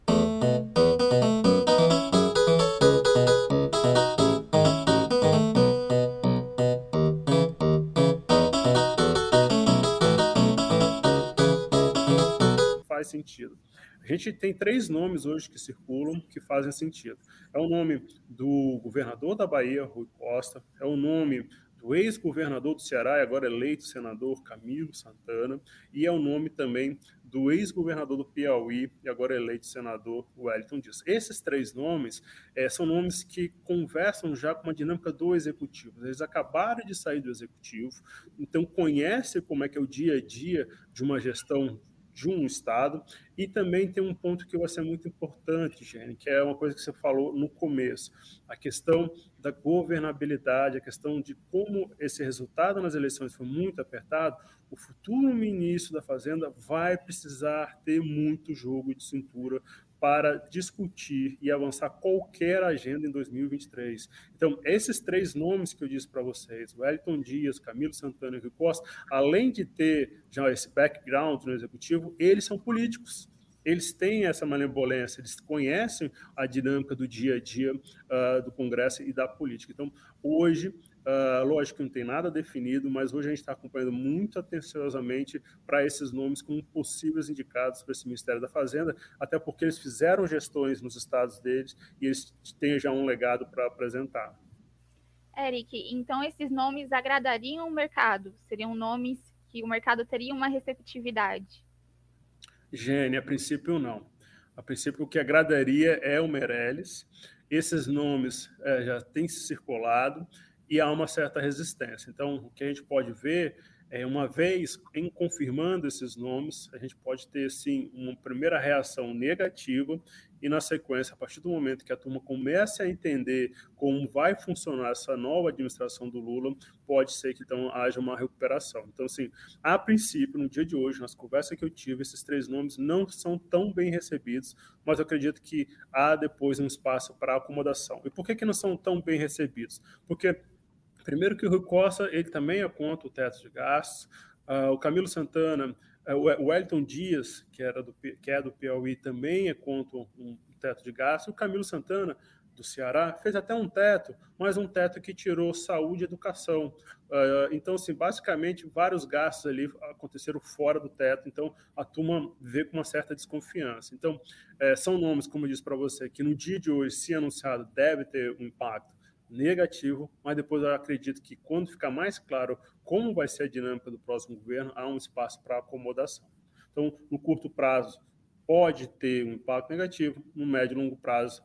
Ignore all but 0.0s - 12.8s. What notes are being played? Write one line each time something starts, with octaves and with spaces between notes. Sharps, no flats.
E2 A3
B2
E2 B3
B3
B2
A3
F#2 B3
B3 D#4
E3
C#4 E4
F#2 E4 G#4
G#4 B4
E3
A4 C#5
C#2 G#4 B4
G#4 B4
B2
G#4 B4
C#2
E4 G#4
B2
D#4 F#4
A1 E4 G#4
G#2 D#3
C#4 E4
A1 D#4 F#4
B3
G#2 D#3
A3
B1 B3
B2
B1
B2
D#2
C#3 E3
D#2
C#3 E3
E2 B3 D#4
C#4 E4
B2
D#4 F#4
E2 F#4 A4
F#4 A4
B2 D#4 F#4
A3 C#4
B1 C#4 E4
E4 G#4
A2 E3 F#4 A4
D#4 F#4
B1 A3 C#4
C#4 E4
A2 E3
C#4 E4
C#2 D#4 F#4
C#3 E3 G#4 B4
C#2 E4 G#4
C#4 E4
C#3 E3
E4 G#4
B1 F#4 A4
G#4 B4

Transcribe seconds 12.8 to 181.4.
faz sentido? A gente tem três nomes hoje que circulam que fazem sentido. É o nome do governador da Bahia, Rui Costa, é o nome do ex-governador do Ceará e agora eleito senador Camilo Santana, e é o nome também do ex-governador do Piauí e agora eleito senador Wellington Dias. Esses três nomes é, são nomes que conversam já com uma dinâmica do executivo. Eles acabaram de sair do executivo, então conhecem como é que é o dia a dia de uma gestão de um Estado. E também tem um ponto que vai ser muito importante, Jenny, que é uma coisa que você falou no começo: a questão da governabilidade, a questão de como esse resultado nas eleições foi muito apertado. O futuro ministro da Fazenda vai precisar ter muito jogo de cintura para discutir e avançar qualquer agenda em 2023. Então, esses três nomes que eu disse para vocês, Wellington Dias, Camilo Santana e Rui Costa, além de ter já esse background no executivo, eles são políticos eles têm essa malembolência, eles conhecem a dinâmica do dia a dia uh, do Congresso e da política. Então, hoje, Uh, lógico que não tem nada definido, mas hoje a gente está acompanhando muito atenciosamente para esses nomes como possíveis indicados para esse Ministério da Fazenda, até porque eles fizeram gestões nos estados deles e eles têm já um legado para apresentar. Eric, então esses nomes agradariam o mercado? Seriam nomes que o mercado teria uma receptividade? Gene, a princípio não. A princípio, o que agradaria é o Meirelles. Esses nomes é, já têm se circulado e há uma certa resistência. Então, o que a gente pode ver é, uma vez em confirmando esses nomes, a gente pode ter, sim, uma primeira reação negativa e, na sequência, a partir do momento que a turma comece a entender como vai funcionar essa nova administração do Lula, pode ser que, então, haja uma recuperação. Então, assim, a princípio, no dia de hoje, nas conversas que eu tive, esses três nomes não são tão bem recebidos, mas eu acredito que há depois um espaço para acomodação. E por que, que não são tão bem recebidos? Porque Primeiro que o Rui Costa, ele também é contra o teto de gastos. Uh, o Camilo Santana, uh, o Wellington Dias, que, era do, que é do Piauí, também é contra um teto de gastos. O Camilo Santana, do Ceará, fez até um teto, mas um teto que tirou saúde e educação. Uh, então, assim, basicamente, vários gastos ali aconteceram fora do teto, então a turma vê com uma certa desconfiança. Então, é, são nomes, como eu disse para você, que no dia de hoje, se anunciado, deve ter um impacto negativo, mas depois eu acredito que quando ficar mais claro como vai ser a dinâmica do próximo governo, há um espaço para acomodação. Então, no curto prazo, pode ter um impacto negativo, no médio e longo prazo,